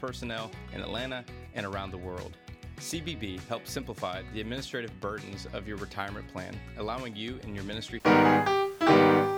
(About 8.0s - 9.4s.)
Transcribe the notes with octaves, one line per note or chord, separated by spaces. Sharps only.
G#2 D#3 G3 B3 A#4
G#4
G4
E4
G#2 D#3 G3 B3 G4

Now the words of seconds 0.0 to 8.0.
personnel in Atlanta and around the world. CBB helps simplify the administrative burdens of your retirement plan, allowing you and your ministry